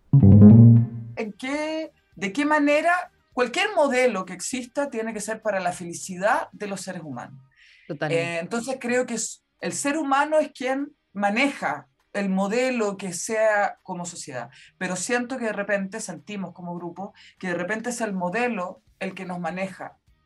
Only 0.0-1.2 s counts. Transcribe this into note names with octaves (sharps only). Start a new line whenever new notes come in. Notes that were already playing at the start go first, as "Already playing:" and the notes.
C#3
G2
G#2
G#3
A#2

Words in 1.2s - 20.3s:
en qué, de qué manera cualquier modelo que exista tiene que ser para la felicidad de los seres humanos. Eh, entonces creo que el ser humano es quien maneja el modelo que sea como sociedad, pero siento que de repente sentimos como grupo que de repente es el modelo el que nos maneja